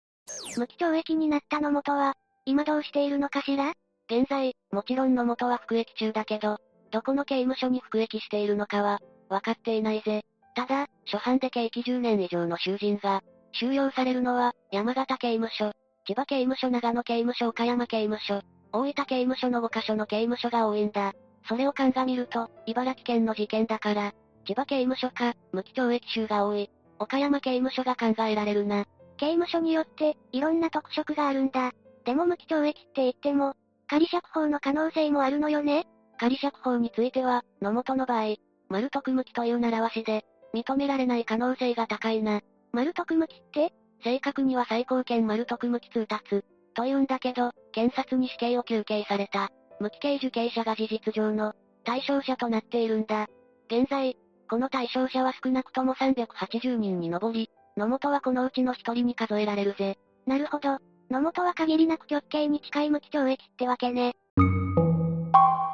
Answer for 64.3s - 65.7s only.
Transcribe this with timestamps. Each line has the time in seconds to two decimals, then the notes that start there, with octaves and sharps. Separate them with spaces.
64.37 F#2 D#6 C#7
64.77 E3
65.34 G5 C6 C#6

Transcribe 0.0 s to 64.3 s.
無期懲役になった野本は、今どうしているのかしら？現在、もちろん野本は服役中だけど、どこの刑務所に服役しているのかは、わかっていないぜ。ただ、初犯で刑期10年以上の囚人が、収容されるのは、山形刑務所、千葉刑務所長野刑務所岡山刑務所、大分刑務所の5カ所の刑務所が多いんだ。それを鑑みると、茨城県の事件だから、千葉刑務所か、無期懲役囚が多い。岡山刑務所が考えられるな。刑務所によって、いろんな特色があるんだ。でも無期懲役って言っても、仮釈放の可能性もあるのよね仮釈放については、野本の場合、丸徳無期という習わしで、認められない可能性が高いな。丸徳無期って？正確には最高検丸徳無期通達。と言うんだけど、検察に死刑を求刑された、無期刑受刑者が事実上の、対象者となっているんだ。現在、この対象者は少なくとも380人に上り、野本はこのうちの一人に数えられるぜ。なるほど。野本は限りなく極刑に近い無期懲役ってわけね。